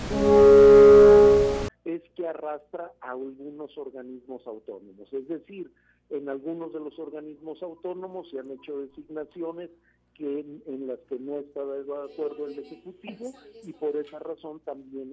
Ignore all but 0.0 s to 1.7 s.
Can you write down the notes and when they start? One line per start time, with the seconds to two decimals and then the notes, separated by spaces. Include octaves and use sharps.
0.12 G#3 C#4 G#4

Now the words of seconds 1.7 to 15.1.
es que arrastra a algunos organismos autónomos. Es decir, en algunos de los organismos autónomos se han hecho designaciones que en, las que no está de acuerdo el Ejecutivo y por esa razón también